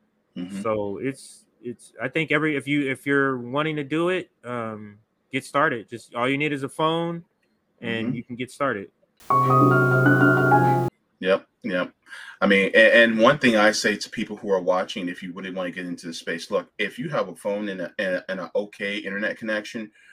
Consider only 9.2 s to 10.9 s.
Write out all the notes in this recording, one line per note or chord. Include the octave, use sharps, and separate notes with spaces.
C3 C#6
C3 D#6
F#3
F6
C3
C3 F6
F#3 F#6
F#3 F6
C3 F6
F3 G#5
F3